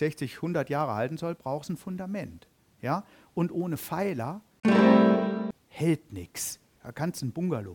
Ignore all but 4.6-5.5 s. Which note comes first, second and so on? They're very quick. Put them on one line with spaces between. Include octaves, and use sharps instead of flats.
A3 G3 E4 A#4 C4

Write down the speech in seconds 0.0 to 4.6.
60, 100 Jahre halten soll, brauchst du ein Fundament. Ja? Und ohne Pfeiler